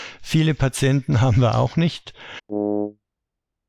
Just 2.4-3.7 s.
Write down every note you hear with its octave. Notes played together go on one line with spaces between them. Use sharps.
G#2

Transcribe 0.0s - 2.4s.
Viele Patienten haben wir auch nicht